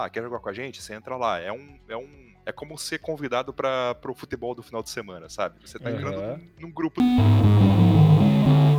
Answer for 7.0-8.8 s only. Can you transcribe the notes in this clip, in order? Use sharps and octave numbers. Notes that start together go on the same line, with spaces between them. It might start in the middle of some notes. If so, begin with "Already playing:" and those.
Already playing: B3
G#2
G#2 G#3
G3
G#2
F3
D3 D#3
D3 G#3
D3 C4